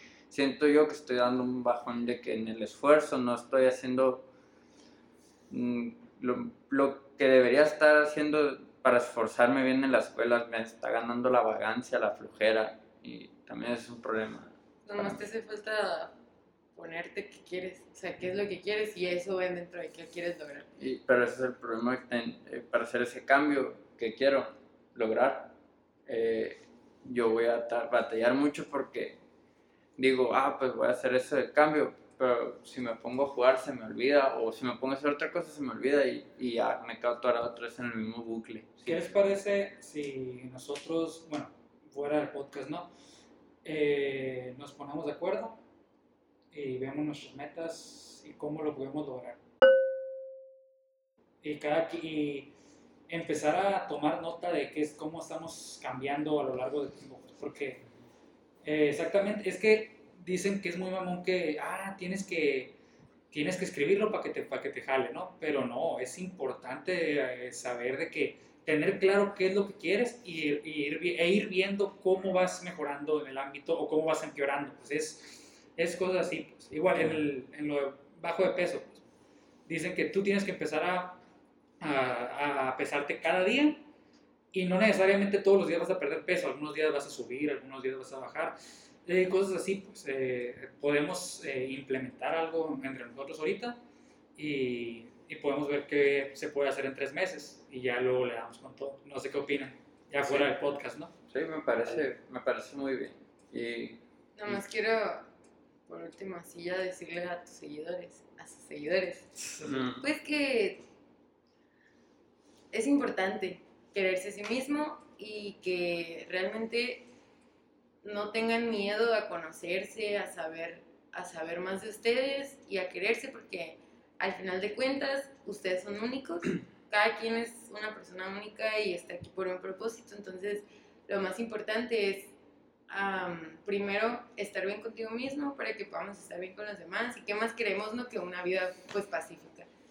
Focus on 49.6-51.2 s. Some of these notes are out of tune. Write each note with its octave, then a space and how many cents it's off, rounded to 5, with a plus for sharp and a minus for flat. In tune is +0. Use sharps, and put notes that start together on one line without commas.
C5 +20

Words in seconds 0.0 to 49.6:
siento yo que estoy dando un bajón de que en el esfuerzo no estoy haciendo mm, lo, lo que debería estar haciendo para esforzarme bien en la escuela, me está ganando la vagancia, la flojera, y también es un problema. Nomás te hace falta ponerte qué quieres, o sea, qué es lo que quieres y eso ven dentro de qué quieres lograr. Y, pero ese es el problema que ten- eh, para hacer ese cambio que quiero lograr. eh, yo voy a ta- batallar mucho porque digo, ah, pues voy a hacer ese cambio, pero si me pongo a jugar se me olvida, o si me pongo a hacer otra cosa se me olvida y, y ya me quedo atorado otra vez en el mismo bucle. ¿Qué les parece si nosotros, bueno, fuera del podcast, ¿no? Eh, nos ponemos de acuerdo y vemos nuestras metas y cómo lo podemos lograr.